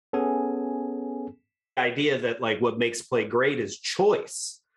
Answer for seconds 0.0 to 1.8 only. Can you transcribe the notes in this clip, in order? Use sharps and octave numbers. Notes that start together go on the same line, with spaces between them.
B3 C#4 G#4 A4 G#5